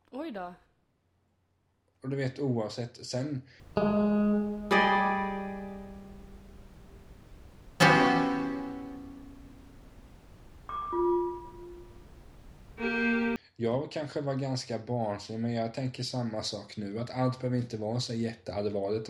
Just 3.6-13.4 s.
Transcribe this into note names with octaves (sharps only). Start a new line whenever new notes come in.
G#3
G3 G#4 D5 D#5
B3 C#4 E4 F#4 G4
D6
F4
A#3 G4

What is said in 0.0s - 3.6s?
Oj då. Och du vet oavsett, sen,